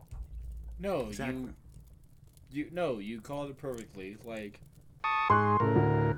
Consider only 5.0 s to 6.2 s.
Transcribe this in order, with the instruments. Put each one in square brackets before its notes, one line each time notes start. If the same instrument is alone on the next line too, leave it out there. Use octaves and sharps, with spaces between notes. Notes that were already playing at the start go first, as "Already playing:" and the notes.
[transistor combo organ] A5 C#6 D#6
[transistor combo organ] G#2 G#4 [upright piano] C6 C#6 F#6
[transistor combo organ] A2 A#4 [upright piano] C#3 A4
[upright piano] D2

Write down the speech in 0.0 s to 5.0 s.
No, Exactly. you you no, you called it perfectly. Like